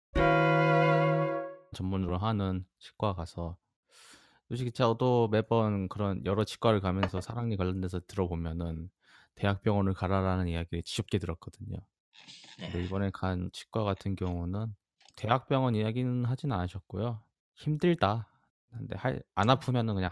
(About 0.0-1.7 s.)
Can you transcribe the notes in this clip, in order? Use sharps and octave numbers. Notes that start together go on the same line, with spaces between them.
D#3 E4 F#4 B4 C#5 F5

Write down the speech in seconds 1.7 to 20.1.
전문으로 하는 치과 가서 솔직히 저도 매번 그런 여러 치과를 가면서 사랑니 관련돼서 들어보면은 대학병원을 가라라는 이야기를 지겹게 들었거든요. 네. 이번에 간 치과 같은 경우는 대학병원 이야기는 하진 않으셨고요. 힘들다. 근데 할- 안 아프면은 그냥